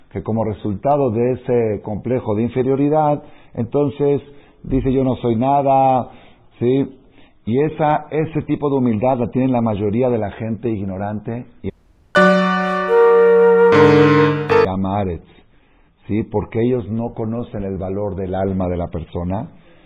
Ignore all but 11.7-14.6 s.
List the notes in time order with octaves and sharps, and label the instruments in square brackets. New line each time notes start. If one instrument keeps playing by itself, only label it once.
[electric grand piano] F#3 D5 F#6
[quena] A#4
[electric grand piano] G#2 D3
[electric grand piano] G1 A4 [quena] A#4